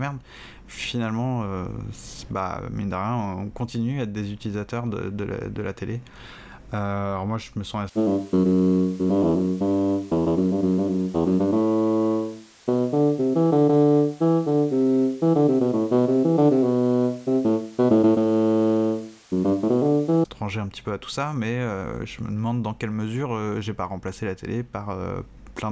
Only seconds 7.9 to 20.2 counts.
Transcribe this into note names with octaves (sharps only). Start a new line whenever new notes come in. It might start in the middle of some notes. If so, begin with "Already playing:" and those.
A2
G2
F#2
F#2
F#2
G2
E2
F#2
G2
E2
E2
F#2
G2
F#2
G2
F#2
E2
F#2
G2
A2
B2
D3
C3
E3
D3
D3
E3
D3
C3
E3
D3
C3
B2
A2
B2
C3
E3
D3
C3
B2
C3
A2
B2
A2
A2
A2
F#2
G2
A2
B2
D3
E3